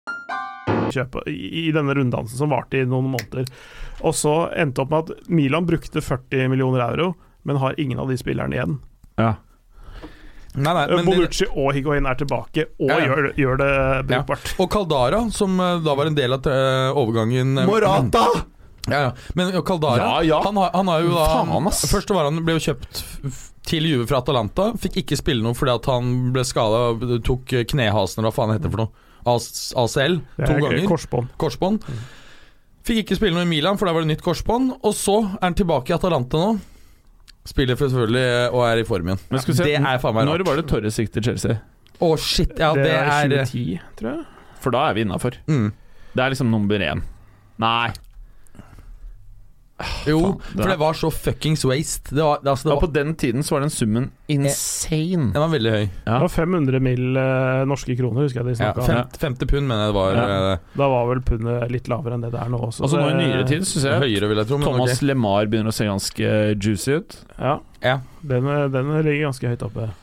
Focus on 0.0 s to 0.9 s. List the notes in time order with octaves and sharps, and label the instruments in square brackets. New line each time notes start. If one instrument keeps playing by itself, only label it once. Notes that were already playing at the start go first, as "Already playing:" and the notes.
[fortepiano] F6
F#5 G5 C6 D6
A1 D#2 A2 D#3 F3 F#3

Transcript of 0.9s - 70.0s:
kjøpet i, i denne runddansen som varte i noen måneder. Og så endte opp med at Milan brukte 40 millioner euro, men har ingen av de spillerne igjen. ja. Nei, nei, men det, Bonucci og Higuain er tilbake og Ja, ja. Gjør, det- gjør det brukbart. og Caldara, som eh, da var en del av eh, overgangen eh, Morata! Ja, ja. Men Caldara Ja, ja. Han, har, han har jo da Faen, ass. Først var han ble jo kjøpt til Juve fra Atalanta. Fikk ikke spille noe fordi at han ble skada, tok knehasen eller hva faen det heter for noe. ACL to er ganger. Korsbånd. Korsbånd. Fikk ikke spille noe i Milan, for da var det nytt korsbånd. Og så er han tilbake i Atalanta nå. Spiller selvfølgelig og er i form igjen. Men skal vi se, det er faen meg Når rart. var det Torres gikk til Chelsea? Å, shit. Ja, det, det er er 2010, tror jeg. For da er vi innafor. mm. Det er liksom nummer én. Nei. Jo, faen, for det var så fuckings waste. Det var, det, altså, det Ja, var, på den tiden så var den summen insane. den var veldig høy. Ja. Det var 500 mill. eh, norske kroner, husker jeg de Ja, om. fem, femte pund, mener jeg det var. Ja. eh, Da var vel pundet litt lavere enn det det er nå også. Altså så nå i nyere tid syns jeg Høyere, vil jeg tro. Thomas okay. LeMar begynner å se ganske juicy ut. Ja, Ja. den, den ligger ganske høyt oppe.